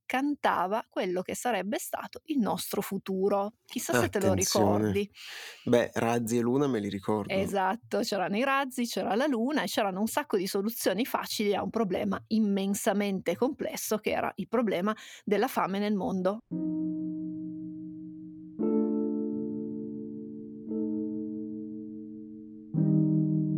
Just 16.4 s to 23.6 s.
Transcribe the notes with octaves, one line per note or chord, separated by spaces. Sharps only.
F3 C4 D#4
A3 D4 F4 A4
A3 D#4 A4
D#3 G3 C4 D#4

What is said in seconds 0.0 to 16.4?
cantava quello che sarebbe stato il nostro futuro. Chissà se te lo ricordi. Beh, razzi e luna me li ricordo. Esatto, c'erano i razzi, c'era la luna e c'erano un sacco di soluzioni facili a un problema immensamente complesso che era il problema della fame nel mondo.